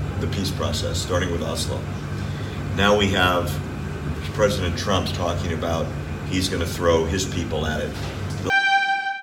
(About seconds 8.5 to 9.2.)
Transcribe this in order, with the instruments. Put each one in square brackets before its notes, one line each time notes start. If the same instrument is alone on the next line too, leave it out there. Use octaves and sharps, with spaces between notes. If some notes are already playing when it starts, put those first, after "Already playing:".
Already playing: [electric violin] G5